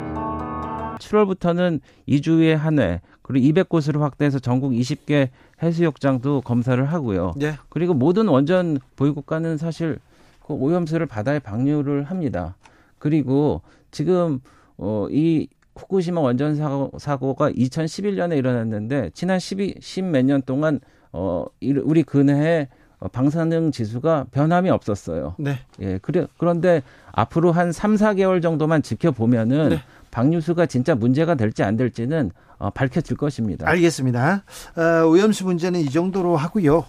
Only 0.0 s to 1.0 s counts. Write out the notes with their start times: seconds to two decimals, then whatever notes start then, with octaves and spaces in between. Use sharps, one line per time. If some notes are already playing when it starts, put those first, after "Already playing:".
Already playing: E1 D#2 D#3
0.15 A3
0.39 B3
0.62 A3
0.78 A3